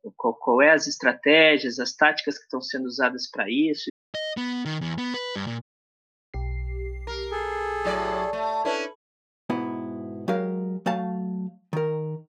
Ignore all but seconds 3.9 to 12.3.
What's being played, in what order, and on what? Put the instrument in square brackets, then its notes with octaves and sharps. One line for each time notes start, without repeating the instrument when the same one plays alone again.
[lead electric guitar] D#5
B3
D#3
E2
B3
B4
G2
A#2
[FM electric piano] B1 G4 C7
[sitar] A#4
[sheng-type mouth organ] G#4 A4
[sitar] A2 F#3 D5
A3
[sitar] C#4 D4 E4 [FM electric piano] A4 B4
[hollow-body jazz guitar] G#2 B2 B3 E4
F#3 G#3 G4 A#4 F5
F#3 A3 F5 A5
D#3 A#4